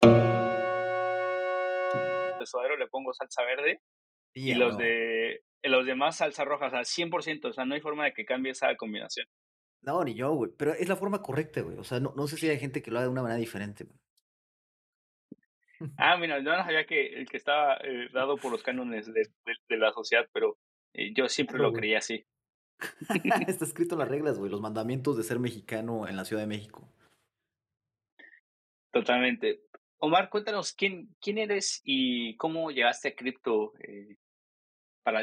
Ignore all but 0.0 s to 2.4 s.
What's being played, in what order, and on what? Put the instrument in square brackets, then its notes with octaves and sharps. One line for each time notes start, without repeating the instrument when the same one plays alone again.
[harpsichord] A#2 [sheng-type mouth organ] F#4 C#5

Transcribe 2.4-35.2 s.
de suadero le pongo salsa verde y los de los demás salsa roja, o sea, 100%, o sea, no hay forma de que cambie esa combinación. No, ni yo, güey, pero es la forma correcta, güey, o sea, no, no sé si hay gente que lo haga de una manera diferente, güey. Ah, mira, yo no sabía que el que estaba eh, dado por los cánones de, de, la sociedad, pero eh, yo siempre lo creía así. Está escrito en las reglas, güey, los mandamientos de ser mexicano en la Ciudad de México. Totalmente. Omar, cuéntanos quién, quién eres y cómo llegaste a cripto. Eh, para